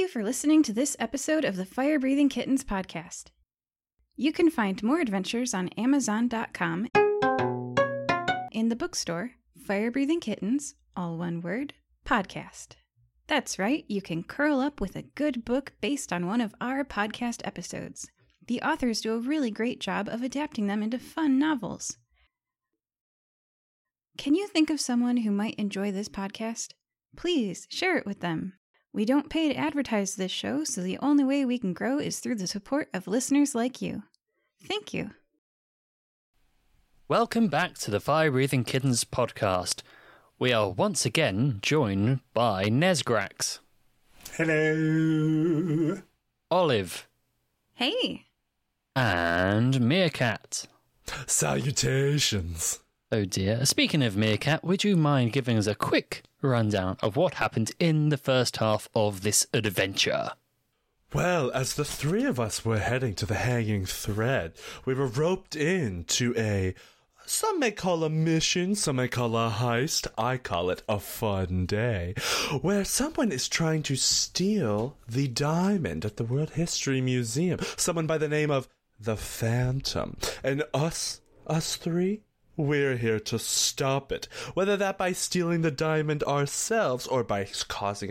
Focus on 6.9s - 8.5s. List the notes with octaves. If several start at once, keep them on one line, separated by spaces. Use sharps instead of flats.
G#4
C4
B2
C#5
F4
F#5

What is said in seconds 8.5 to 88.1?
in the bookstore Fire Breathing Kittens, all one word, podcast. That's right, you can curl up with a good book based on one of our podcast episodes. The authors do a really great job of adapting them into fun novels. Can you think of someone who might enjoy this podcast? Please share it with them. We don't pay to advertise this show, so the only way we can grow is through the support of listeners like you. Thank you. Welcome back to the Fire Breathing Kittens podcast. We are once again joined by Nesgrax, Hello. Olive, Hey, and Meerkat. Salutations. Oh dear. Speaking of Meerkat, would you mind giving us a quick rundown of what happened in the first half of this adventure? Well, as the three of us were heading to the hanging thread, we were roped in to a. Some may call a mission, some may call a heist. I call it a fun day, where someone is trying to steal the diamond at the World History Museum. Someone by the name of the Phantom. And us, us three, we're here to stop it. Whether that by stealing the diamond ourselves or by causing